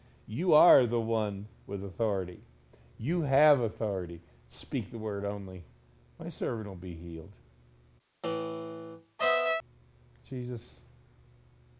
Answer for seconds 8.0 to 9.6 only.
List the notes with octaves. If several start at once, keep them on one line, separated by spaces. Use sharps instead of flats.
A2 E3
B3 C5 D#5 E5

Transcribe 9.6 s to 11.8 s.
Jesus,